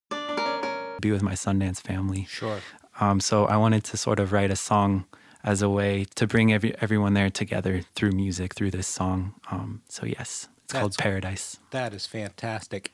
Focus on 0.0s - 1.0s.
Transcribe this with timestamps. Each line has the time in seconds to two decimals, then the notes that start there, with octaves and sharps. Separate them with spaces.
0.11 D4 D5
0.29 D4
0.37 A#4
0.46 C#4
0.63 C#4 A#4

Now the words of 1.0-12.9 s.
be with my Sundance family. Sure. Um, so I wanted to sort of write a song as a way to bring every, everyone there together through music, through this song. Um, so, yes, it's That's, called Paradise. That is fantastic.